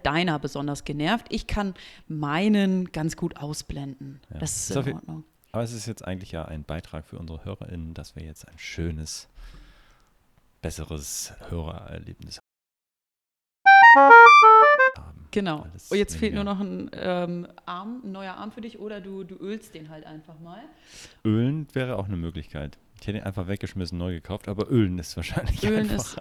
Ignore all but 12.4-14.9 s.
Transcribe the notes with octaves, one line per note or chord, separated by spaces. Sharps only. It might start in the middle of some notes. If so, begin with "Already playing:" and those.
G5
A#5
C#4
A#4
D6
A4
D5
C5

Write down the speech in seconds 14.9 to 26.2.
haben. Genau. Und oh, jetzt fehlt nur noch ein ähm, Arm, ein neuer Arm für dich oder du, du ölst den halt einfach mal. Ölen wäre auch eine Möglichkeit. Ich hätte ihn einfach weggeschmissen, neu gekauft, aber Ölen ist wahrscheinlich Ölen ist